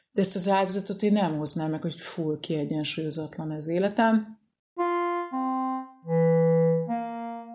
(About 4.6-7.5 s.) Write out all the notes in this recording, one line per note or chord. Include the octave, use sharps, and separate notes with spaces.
F4
C4
E3
A#3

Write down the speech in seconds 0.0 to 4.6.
de ezt az áldozatot én nem hoznám meg, hogy full kiegyensúlyozatlan az életem.